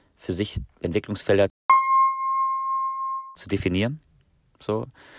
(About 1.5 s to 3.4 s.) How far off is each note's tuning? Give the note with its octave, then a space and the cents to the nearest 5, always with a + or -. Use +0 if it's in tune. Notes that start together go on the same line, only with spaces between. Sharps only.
C6 +35